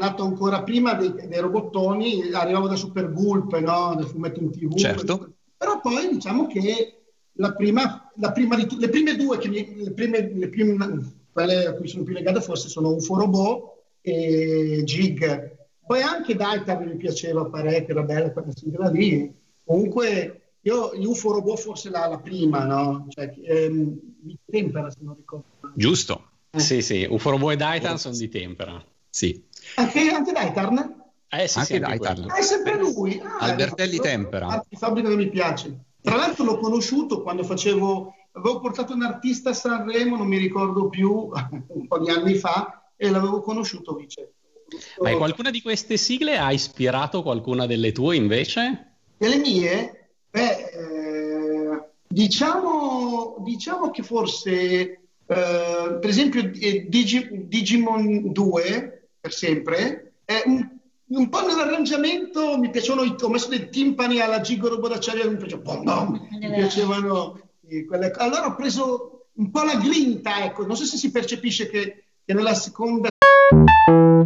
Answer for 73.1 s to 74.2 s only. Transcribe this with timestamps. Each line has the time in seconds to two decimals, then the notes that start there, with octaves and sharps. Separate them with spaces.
73.22 C#5
73.52 D#2
73.68 A5
73.88 E3